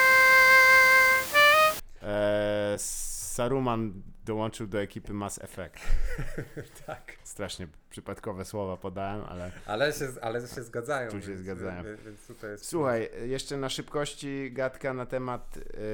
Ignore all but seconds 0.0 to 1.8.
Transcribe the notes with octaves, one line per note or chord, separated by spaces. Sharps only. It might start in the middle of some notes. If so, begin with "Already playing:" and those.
Already playing: C5
D5
D#5